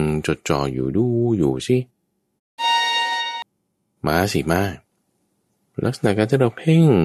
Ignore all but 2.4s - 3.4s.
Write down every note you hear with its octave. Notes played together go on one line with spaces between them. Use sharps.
F#5 A#5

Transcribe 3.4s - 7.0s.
มาสิมาลักษณะการที่เราเพ่ง